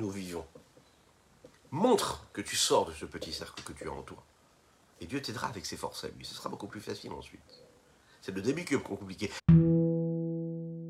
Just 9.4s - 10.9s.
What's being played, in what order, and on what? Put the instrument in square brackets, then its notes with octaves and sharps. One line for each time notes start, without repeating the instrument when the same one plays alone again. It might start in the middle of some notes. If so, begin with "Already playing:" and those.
[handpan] E3